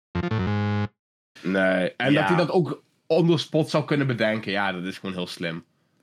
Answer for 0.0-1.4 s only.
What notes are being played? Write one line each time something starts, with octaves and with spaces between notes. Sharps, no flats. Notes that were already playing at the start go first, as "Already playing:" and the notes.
F2
F3
A2
F#2
G#2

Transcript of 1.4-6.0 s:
Nee. En dat hij dat ook on the spot zou kunnen bedenken. Ja, dat is gewoon heel slim.